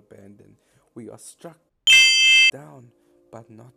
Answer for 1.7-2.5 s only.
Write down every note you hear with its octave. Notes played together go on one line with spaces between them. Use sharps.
C7 E7 G7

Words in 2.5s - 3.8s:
down but not